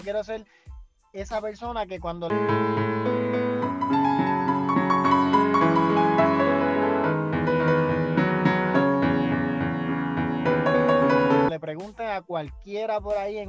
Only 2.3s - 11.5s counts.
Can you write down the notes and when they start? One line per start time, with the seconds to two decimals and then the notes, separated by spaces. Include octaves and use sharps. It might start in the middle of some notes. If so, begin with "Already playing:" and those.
Already playing: A2 G#3
2.48 A2
2.77 A2
3.06 B3
3.33 B3
3.62 F#2 B5
3.81 B5
3.90 C#3 A5
4.05 G#5
4.19 F#3
4.26 A5
4.47 C#3 B5
4.69 C#6
4.76 F#3
4.90 C#6
5.04 F#2 C#6
5.11 B5
5.33 G#3 B5
5.54 C#6
5.61 E3
5.76 B5
5.89 G#3
5.97 G#5
6.18 F#2 E5
6.40 C#5
6.46 B3
6.60 B4
6.75 G#3
6.82 A4
7.04 D#3 B4
7.33 E2
7.47 B4
7.60 D#3
7.68 B4
7.89 E2
8.17 F#3
8.45 F#3
8.74 C#3 C#5
9.02 E2
9.32 E2
9.60 E2
9.88 C#3
10.17 E2
10.45 D#2 B4
10.66 C#5
10.74 B3
10.88 C#5
11.02 C#3
11.10 B4
11.30 C#3 A4